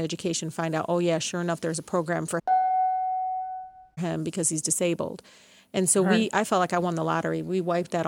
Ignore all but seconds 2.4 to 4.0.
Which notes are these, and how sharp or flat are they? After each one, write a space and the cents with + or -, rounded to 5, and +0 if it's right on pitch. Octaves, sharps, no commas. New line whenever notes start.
F#5 +15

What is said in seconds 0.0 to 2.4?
Education, find out, oh yeah, sure enough, there's a program for